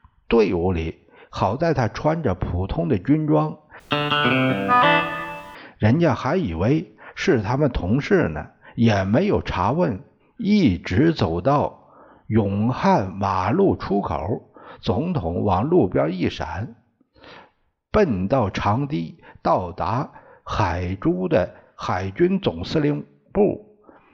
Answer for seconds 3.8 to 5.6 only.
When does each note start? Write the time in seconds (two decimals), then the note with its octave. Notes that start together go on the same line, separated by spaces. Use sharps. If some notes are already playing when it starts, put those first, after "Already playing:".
3.92 D3
4.11 D3
4.25 B2
4.31 C3
4.50 G2
4.69 B3
4.83 E3 D4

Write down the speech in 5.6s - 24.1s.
人家还以为是他们同事呢，也没有查问，一直走到永汉马路出口。总统往路边一闪，奔到长堤，到达。”海珠的海军总司令部